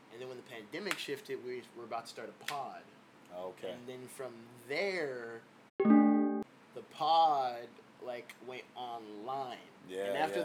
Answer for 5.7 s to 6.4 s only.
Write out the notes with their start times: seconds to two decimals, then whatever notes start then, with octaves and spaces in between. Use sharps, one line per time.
5.80 G4
5.85 A3
5.90 D4